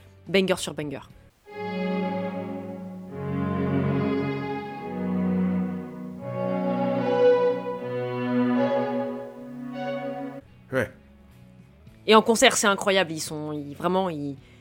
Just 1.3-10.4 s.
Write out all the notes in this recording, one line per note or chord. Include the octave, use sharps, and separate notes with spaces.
G#2 F#3 C#4 G#4
F#2 C#3 G#3
G#4
F#2 D#3 F#3 B3
B2 F#3 C#4
B4
B2 B3
G#4 C#5
C#3 B3
C#5 F#5